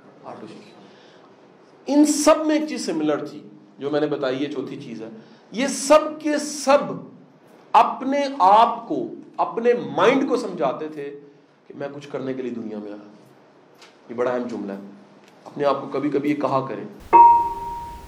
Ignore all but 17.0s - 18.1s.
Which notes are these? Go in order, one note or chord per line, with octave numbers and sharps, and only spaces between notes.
E4 G4 A#5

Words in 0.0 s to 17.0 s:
آٹو سیٹیشن ان سب میں ایک چیز سملر تھی جو میں نے بتائی ہے چوتھی چیز ہے یہ سب کے سب اپنے آپ کو اپنے مائنڈ کو سمجھاتے تھے کہ میں کچھ کرنے کے لیے دنیا میں آیا یہ بڑا اہم جملہ ہے اپنے آپ کو کبھی کبھی یہ کہا کریں